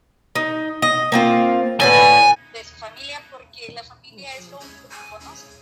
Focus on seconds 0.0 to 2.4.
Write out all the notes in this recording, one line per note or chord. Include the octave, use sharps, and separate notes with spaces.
D#4
D#5
A#3 C4 F4
A2 D3 B4 G#5